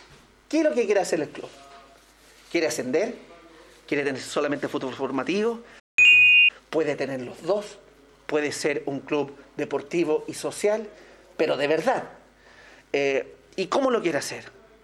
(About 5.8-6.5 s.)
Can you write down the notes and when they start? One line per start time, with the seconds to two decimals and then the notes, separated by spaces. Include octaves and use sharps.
5.98 D#7
6.05 F7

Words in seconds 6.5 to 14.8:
Puede tener los dos. Puede ser un club deportivo y social, pero de verdad. Eh, ¿Y cómo lo quiere hacer?